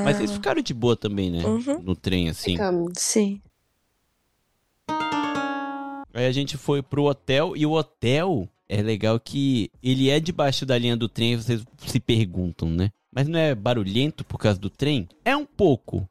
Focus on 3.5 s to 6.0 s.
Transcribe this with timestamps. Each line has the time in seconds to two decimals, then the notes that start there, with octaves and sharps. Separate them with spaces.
4.89 D#4
5.00 F5
5.12 D4
5.23 C#5
5.35 C#4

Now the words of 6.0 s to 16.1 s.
Aí a gente foi pro hotel e o hotel é legal que ele é debaixo da linha do trem, vocês se perguntam, né? Mas não é barulhento por causa do trem? É um pouco.